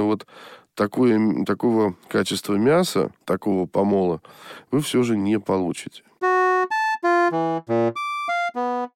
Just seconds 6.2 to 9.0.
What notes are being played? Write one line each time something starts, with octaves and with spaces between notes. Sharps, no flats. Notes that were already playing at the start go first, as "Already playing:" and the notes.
F#4
A5
F4
E3
A#2
D6
F5
B3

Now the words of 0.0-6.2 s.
Но вот такое, такого качества мяса, такого помола, вы все же не получите.